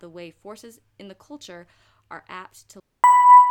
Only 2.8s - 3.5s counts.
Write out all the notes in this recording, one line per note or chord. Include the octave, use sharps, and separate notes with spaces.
B5